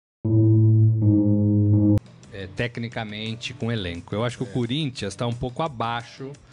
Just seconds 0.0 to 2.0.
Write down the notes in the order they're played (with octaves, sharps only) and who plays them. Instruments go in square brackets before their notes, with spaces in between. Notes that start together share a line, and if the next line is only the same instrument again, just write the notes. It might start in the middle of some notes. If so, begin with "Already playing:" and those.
[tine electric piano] A2
G#2
G#2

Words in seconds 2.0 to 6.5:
é, tecnicamente com o elenco. Eu acho que o Corinthians está um pouco abaixo